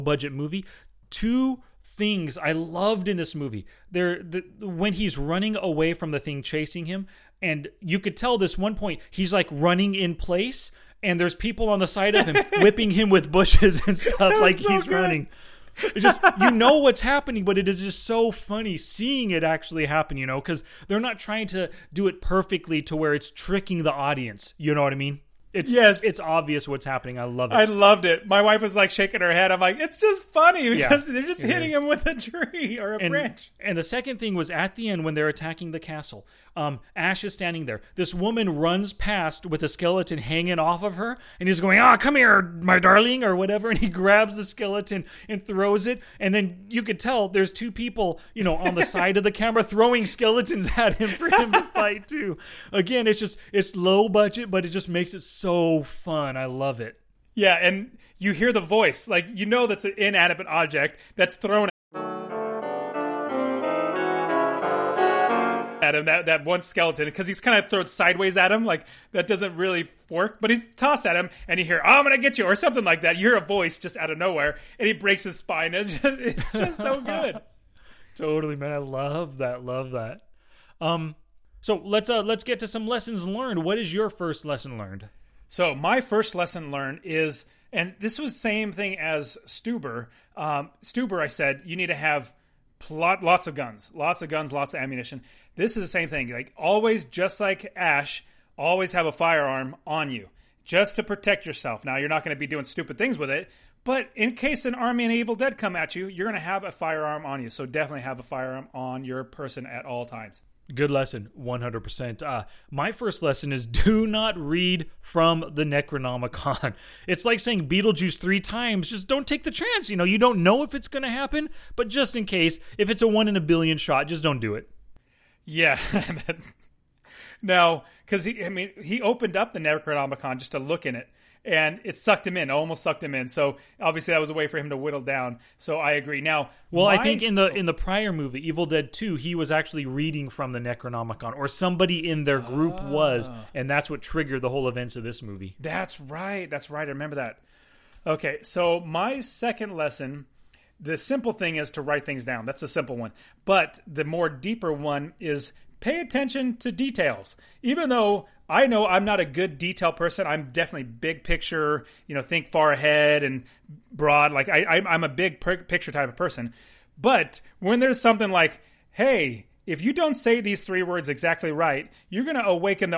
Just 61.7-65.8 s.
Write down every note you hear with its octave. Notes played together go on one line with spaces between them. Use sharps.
D#3 F#3 A3
G2 D3 F3 A3
C#3 F#3 B3 D4
D3 F3 A3 D4
A#2 G3 C4
E3 A3 C4 D#4
E3 G#3 C#4 F#4
C#3 F3 G#3 C#4 E4
G2 D3 F3
A2 F3 G#3 C#4 F#4
F#2 D3 F3 A#3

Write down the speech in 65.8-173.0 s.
at him. That that one skeleton, because he's kind of thrown sideways at him, like that doesn't really work. But he's tossed at him, and you hear, "Oh, "I'm gonna get you" or something like that. You hear a voice just out of nowhere, and he breaks his spine. It's just, it's just so good. Totally, man. I love that. Love that. Um, so let's uh let's get to some lessons learned. What is your first lesson learned? So my first lesson learned is, and this was same thing as Stuber. Um, Stuber, I said you need to have plot, lots of guns, lots of guns, lots of ammunition. This is the same thing. Like always, just like Ash, always have a firearm on you just to protect yourself. Now you're not going to be doing stupid things with it, but in case an army and Evil Dead come at you, you're going to have a firearm on you. So definitely have a firearm on your person at all times. Good lesson, one hundred percent. Uh, my first lesson is do not read from the Necronomicon. It's like saying Beetlejuice three times. Just don't take the chance. You know, you don't know if it's going to happen, but just in case, if it's a one in a billion shot, just don't do it. Yeah, that's no, because he. I mean, he opened up the Necronomicon just to look in it, and it sucked him in. Almost sucked him in. So obviously that was a way for him to whittle down. So I agree. Now, Well, I think in the in the prior movie, Evil Dead Two, he was actually reading from the Necronomicon, or somebody in their group ah. was, and that's what triggered the whole events of this movie. That's right. That's right. I remember that. Okay, so my second lesson, the simple thing is to write things down. That's a simple one. But the more deeper one is pay attention to details. Even though I know I'm not a good detail person, I'm definitely big picture, you know, think far ahead and broad. Like I, I'm a big picture type of person. But when there's something like, hey, if you don't say these three words exactly right, you're going to awaken the